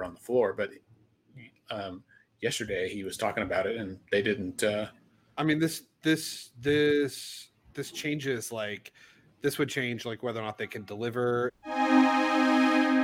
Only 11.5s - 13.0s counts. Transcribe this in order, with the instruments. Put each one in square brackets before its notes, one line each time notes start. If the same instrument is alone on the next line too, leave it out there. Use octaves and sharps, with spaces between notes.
[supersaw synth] C4 D#4 D#5 G#5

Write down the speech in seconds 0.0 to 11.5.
it on the floor, but um, yesterday he was talking about it, and they didn't. Uh, I mean this this this this changes like this would change like whether or not they can deliver.